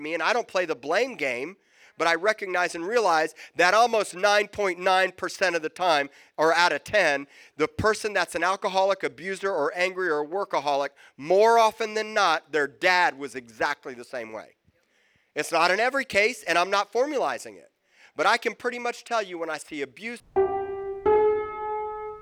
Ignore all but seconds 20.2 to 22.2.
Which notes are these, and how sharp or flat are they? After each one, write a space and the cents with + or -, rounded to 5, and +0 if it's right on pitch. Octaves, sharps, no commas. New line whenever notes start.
G4 +0
G#4 +45